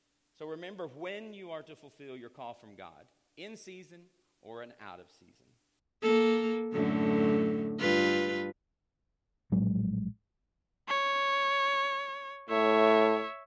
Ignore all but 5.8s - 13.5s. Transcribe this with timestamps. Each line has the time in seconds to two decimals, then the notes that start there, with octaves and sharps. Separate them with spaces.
6.02 A#3 A4
6.73 F#2 A2 D3
7.79 G2 F4 B4
9.52 A#1 A2 F#3 G#3
10.88 C#5
12.50 A2 C#5 E5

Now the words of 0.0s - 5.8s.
So remember when you are to fulfill your call from God in season or an out of season.